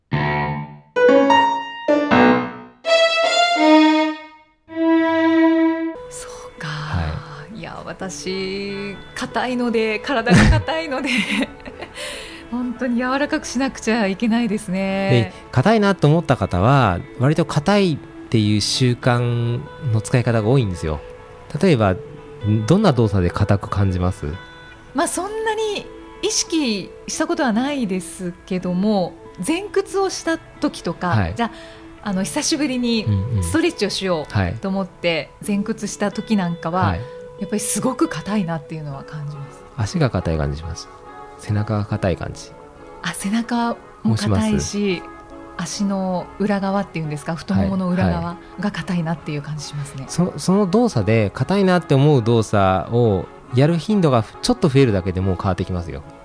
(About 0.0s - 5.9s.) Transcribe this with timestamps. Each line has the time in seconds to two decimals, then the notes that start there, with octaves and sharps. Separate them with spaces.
0.13 D2
0.96 B4
1.08 C#4
1.30 A#5
1.88 D4
2.11 B1
2.87 E5
3.24 F5
3.58 D#4
4.74 E4